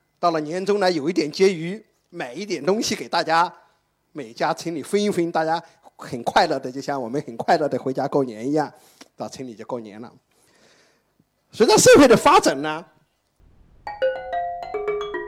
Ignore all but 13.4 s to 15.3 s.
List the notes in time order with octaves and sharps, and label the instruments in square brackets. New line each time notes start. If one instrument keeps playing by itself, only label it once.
[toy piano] G#5
C5
F#5
F5
F#5
G#4
G#4
D6
F4